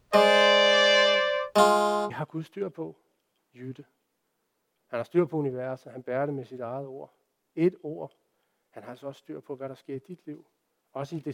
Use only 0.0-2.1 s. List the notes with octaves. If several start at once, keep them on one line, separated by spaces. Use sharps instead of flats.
G#3 C5 D5
G#3 F4